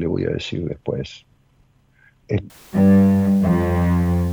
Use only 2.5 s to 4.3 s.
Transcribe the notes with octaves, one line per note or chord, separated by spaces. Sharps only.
G2
F2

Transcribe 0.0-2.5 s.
le voy a decir después. Es